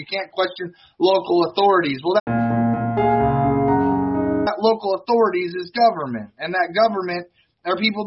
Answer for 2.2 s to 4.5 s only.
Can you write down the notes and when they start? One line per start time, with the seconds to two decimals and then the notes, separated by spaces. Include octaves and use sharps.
2.27 A#2
2.50 A#2
2.74 A#2
2.97 G#3 F5 G#5
3.20 C#2
3.44 C#3
3.68 F#2 F#5 A#5
3.91 G#3
4.14 D#4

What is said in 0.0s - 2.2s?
you can't question local authorities. Well,